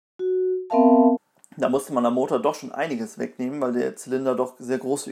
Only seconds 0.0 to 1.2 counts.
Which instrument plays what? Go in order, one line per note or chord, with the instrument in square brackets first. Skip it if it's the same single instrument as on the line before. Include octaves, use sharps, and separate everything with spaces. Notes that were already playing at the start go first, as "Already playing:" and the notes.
[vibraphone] F#4
B3 C4 A#4 E5 F5 A5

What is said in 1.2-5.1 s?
da musste man am Motor doch schon einiges wegnehmen, weil der Zylinder doch sehr große